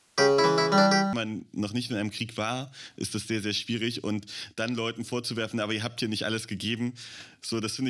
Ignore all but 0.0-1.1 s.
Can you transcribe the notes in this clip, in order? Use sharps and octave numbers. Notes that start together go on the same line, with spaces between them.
C#3 G4
E4
E3
E4
G3
D4
G4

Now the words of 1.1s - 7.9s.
man noch nicht in einem Krieg war, ist das sehr, sehr schwierig. Und dann Leuten vorzuwerfen, aber ihr habt hier nicht alles gegeben, so, das finde